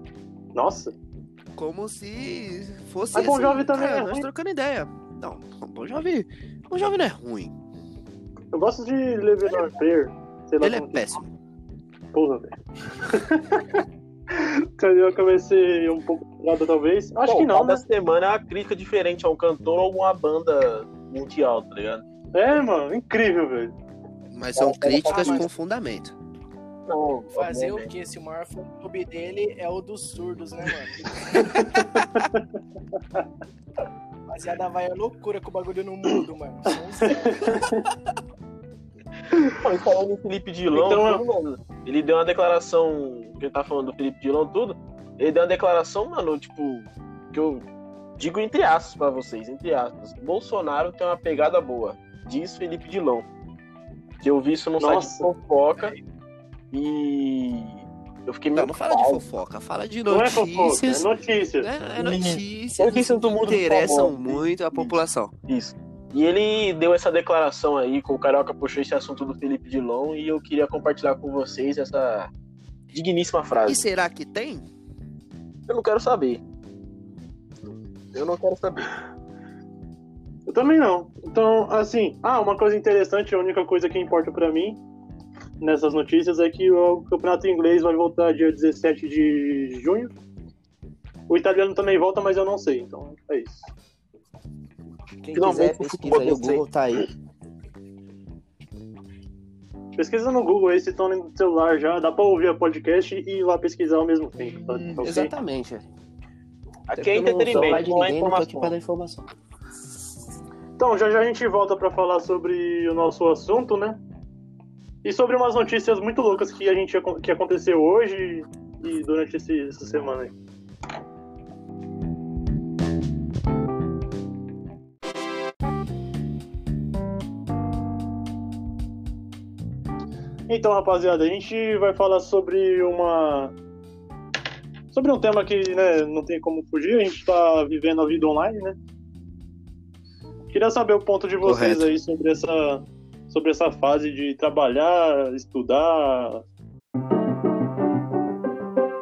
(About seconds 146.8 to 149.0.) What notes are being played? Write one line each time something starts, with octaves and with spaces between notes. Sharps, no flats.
C3
F#3 A3 D#4
C3
F#3 A3 D#4
C3
G3 D4 F#4
C3
G3 D4 F#4
G3
C4 G4 C5
G3
C4 G4 C5